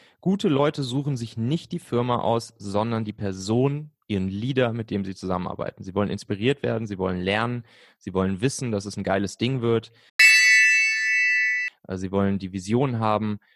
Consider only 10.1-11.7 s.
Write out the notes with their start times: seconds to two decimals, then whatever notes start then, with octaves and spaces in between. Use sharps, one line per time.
10.19 A6 B6 C#7 E7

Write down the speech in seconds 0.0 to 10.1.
Gute Leute suchen sich nicht die Firma aus, sondern die Person, ihren Leader, mit dem sie zusammenarbeiten. Sie wollen inspiriert werden, sie wollen lernen, sie wollen wissen, dass es ein geiles Ding wird,